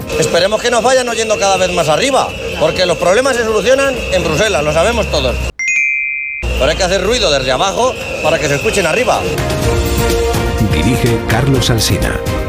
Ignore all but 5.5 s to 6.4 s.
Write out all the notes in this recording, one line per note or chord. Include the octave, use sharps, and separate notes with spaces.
C7
D#7
D7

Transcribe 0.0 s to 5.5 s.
Esperemos que nos vayan oyendo cada vez más arriba, porque los problemas se solucionan en Bruselas, lo sabemos todos.